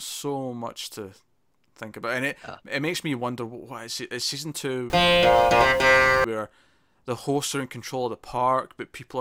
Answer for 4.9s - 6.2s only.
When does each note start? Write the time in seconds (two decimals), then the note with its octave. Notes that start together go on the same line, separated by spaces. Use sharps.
4.93 F3
5.23 A#2
5.51 A#2
5.61 C3
5.80 C3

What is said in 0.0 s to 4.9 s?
so much to think about, and it it makes me wonder what is it? It's season two